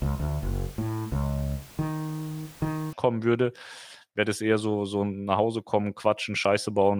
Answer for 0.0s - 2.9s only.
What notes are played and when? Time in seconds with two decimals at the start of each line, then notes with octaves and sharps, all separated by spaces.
0.02 C#2
0.20 D2
0.43 F#1
0.78 A2
1.12 C#2
1.79 D#3
2.62 D#3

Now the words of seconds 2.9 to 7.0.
kommen würde, wäre das eher so, so nach Hause kommen, quatschen, Scheiße bauen